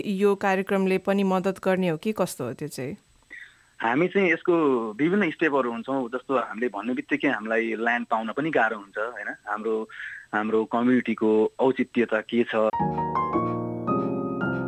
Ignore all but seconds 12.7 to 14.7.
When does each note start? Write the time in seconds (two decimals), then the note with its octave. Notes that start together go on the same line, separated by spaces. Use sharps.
12.73 A#5
12.79 D#2 D#3 F#3 A#3 G#5
12.98 A#5
13.15 C6
13.33 A#2 F3 A#3 D#4 C#6
13.87 C2 C3 F3 G#3 C#4 D#6
14.41 C2 C3 F3 F6